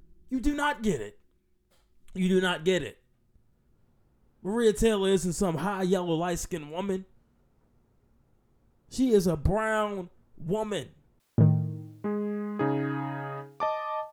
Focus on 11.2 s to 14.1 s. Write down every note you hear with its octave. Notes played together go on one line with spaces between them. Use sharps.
A2 D#3
G#3 G#4
C#3 D#4 G#4
D#5 A5 D6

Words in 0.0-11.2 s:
You do not get it. You do not get it. Maria Taylor isn't some high yellow light skinned woman. She is a brown woman